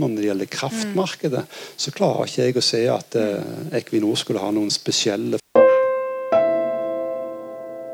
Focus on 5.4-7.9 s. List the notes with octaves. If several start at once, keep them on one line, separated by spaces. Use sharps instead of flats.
C5
E5